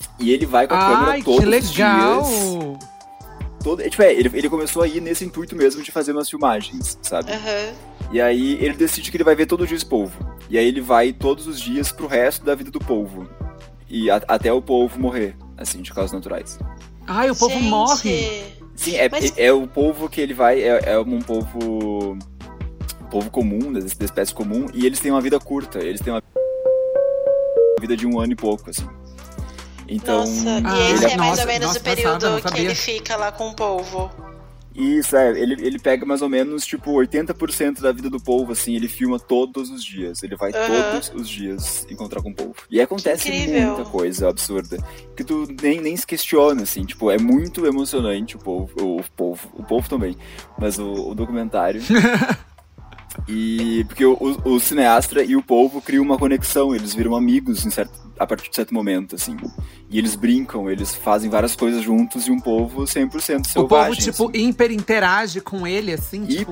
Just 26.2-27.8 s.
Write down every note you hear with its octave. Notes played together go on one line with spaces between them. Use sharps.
C5
C5
C#5
C#5
A#4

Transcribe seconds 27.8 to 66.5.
vida de um ano e pouco, assim. Então. Nossa, Ah, e esse ele, é mais nossa, ou menos nossa, o período passada, que ele fica lá com o povo. Isso, é, ele, ele pega mais ou menos, tipo, 80% da vida do povo, assim, ele filma todos os dias. Ele vai Aham. todos os dias encontrar com o povo. E acontece muita coisa absurda. Que tu nem, nem se questiona, assim, tipo, é muito emocionante o povo, o, o povo, o povo também, mas o, o documentário. e porque o, o, o cineasta e o povo criam uma conexão, eles viram amigos em certo, a partir de certo momento, assim. E eles brincam, eles fazem várias coisas juntos e um povo 100% selvagem. o povo, tipo, assim hiper interage com ele, assim, tipo...